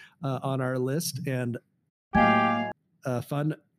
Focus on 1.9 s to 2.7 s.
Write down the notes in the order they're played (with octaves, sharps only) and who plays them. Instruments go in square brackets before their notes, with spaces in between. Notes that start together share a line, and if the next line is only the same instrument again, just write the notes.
[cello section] A2 F#3 F5 [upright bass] A#3 [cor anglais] G4 [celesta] D#5 G#5 G#6